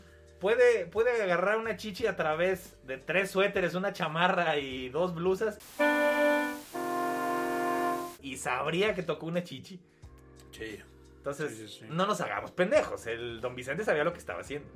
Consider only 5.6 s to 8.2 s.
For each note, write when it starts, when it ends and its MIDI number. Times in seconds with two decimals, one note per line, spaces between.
5.79 6.58 59
5.79 6.58 60
5.79 6.58 62
6.74 8.11 48
6.74 8.11 51
6.74 8.11 65